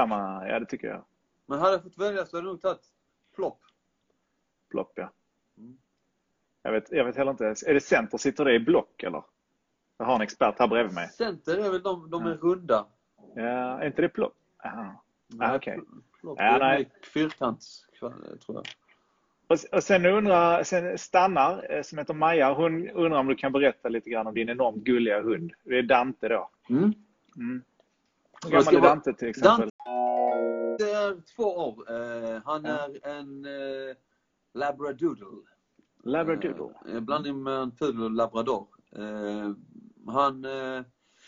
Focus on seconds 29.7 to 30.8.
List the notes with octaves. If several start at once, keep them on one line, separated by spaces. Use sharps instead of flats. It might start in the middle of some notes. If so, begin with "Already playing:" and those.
G#5
B3 F#4 D#5 F#5
D#5 F#5
C#5 F5
B4 D#5
A#3 F4 A#4 C#5